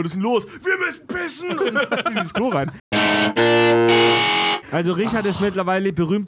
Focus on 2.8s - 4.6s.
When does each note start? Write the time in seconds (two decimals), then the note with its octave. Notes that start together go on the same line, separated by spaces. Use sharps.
2.93 G#2 A3
3.37 A#2 D4
3.89 F#4 G#4